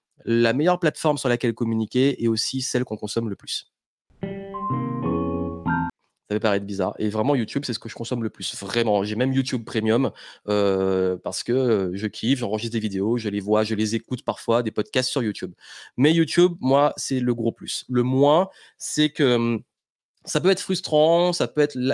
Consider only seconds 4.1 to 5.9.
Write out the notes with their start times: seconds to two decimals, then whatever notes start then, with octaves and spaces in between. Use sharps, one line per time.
4.23 G3
4.54 C6
4.70 C3 D#3 A#3
5.03 F2 B3 C#4 E4 G#4 C#6
5.66 E2 C4 A5 A#5 F6 G6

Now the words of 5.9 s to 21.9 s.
Ça peut paraître bizarre. Et vraiment, YouTube, c'est ce que je consomme le plus. Vraiment. J'ai même YouTube Premium euh, parce que je kiffe, j'enregistre des vidéos, je les vois, je les écoute parfois, des podcasts sur YouTube. Mais YouTube, moi, c'est le gros plus. Le moins, c'est que hum, ça peut être frustrant, ça peut être